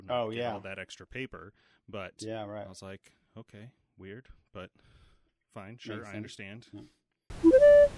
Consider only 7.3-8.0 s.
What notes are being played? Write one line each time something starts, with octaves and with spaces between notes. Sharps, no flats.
E4
C5
D5